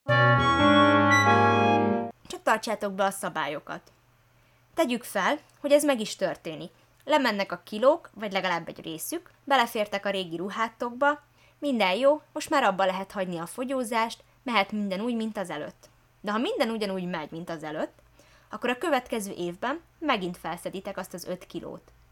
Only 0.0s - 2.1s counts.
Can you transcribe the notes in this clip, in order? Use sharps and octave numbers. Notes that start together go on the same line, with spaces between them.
B2 C#4 D5
E2 C#6
G#2 D4
B6
F3 G3 A#3 G#5